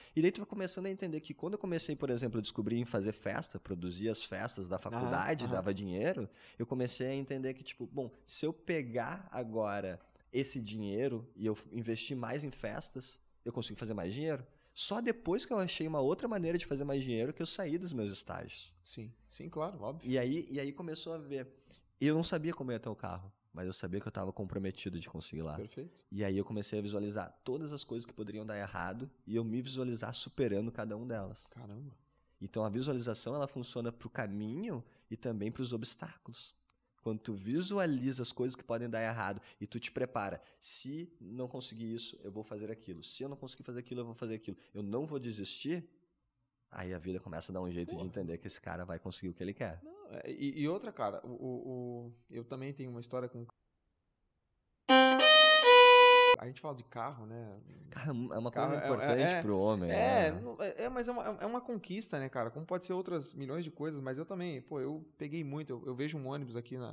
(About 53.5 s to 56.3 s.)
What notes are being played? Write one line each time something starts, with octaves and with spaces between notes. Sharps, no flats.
C4
D#5
B4